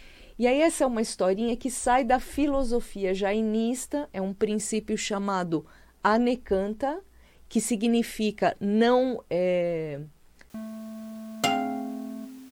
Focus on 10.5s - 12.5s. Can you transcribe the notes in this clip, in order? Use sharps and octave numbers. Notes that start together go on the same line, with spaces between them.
A3
C4 G#4 F5 G5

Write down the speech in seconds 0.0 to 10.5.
E aí essa é uma historinha que sai da filosofia jainista, é um princípio chamado anekanta, que significa não é,